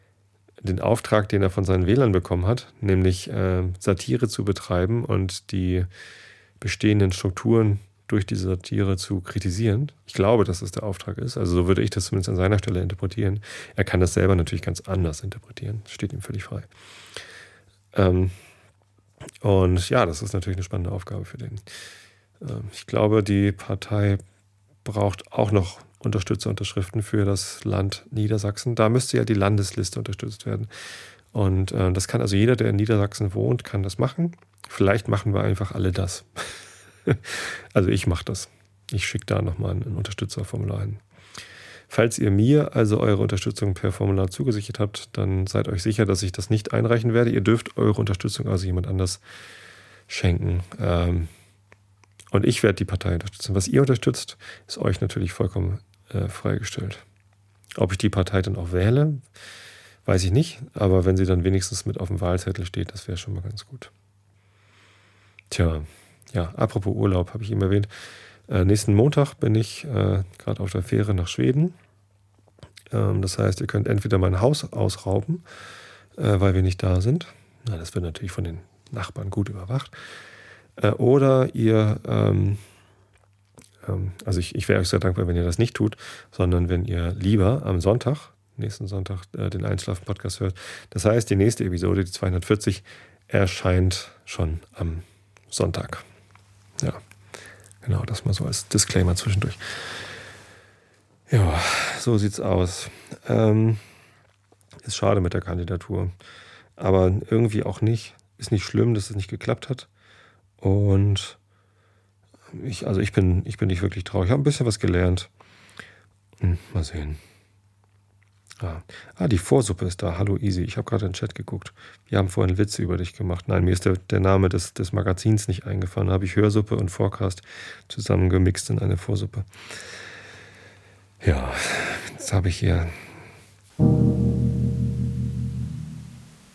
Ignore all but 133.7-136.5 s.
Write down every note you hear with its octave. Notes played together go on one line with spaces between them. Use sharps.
D#2 B2 D#3 F#3 G3 A#3